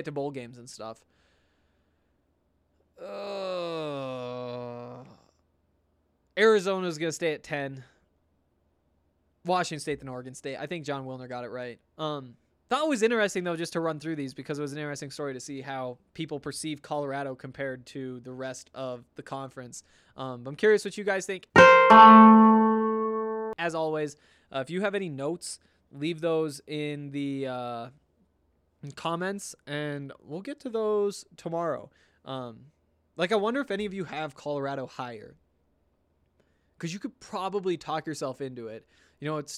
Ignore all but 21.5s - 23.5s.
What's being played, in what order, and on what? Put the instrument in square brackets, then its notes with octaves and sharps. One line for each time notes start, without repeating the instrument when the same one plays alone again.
[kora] A#4 C5
[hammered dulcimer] A3